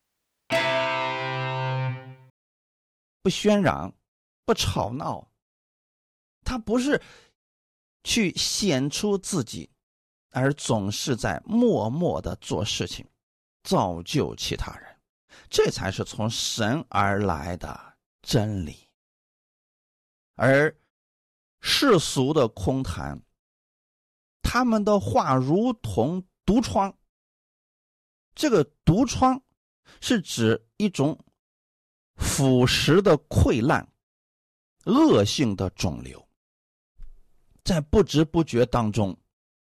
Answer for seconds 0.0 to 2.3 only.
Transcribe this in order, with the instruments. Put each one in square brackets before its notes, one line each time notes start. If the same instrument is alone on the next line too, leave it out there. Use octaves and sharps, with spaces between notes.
[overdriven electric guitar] C3 [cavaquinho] E4 B4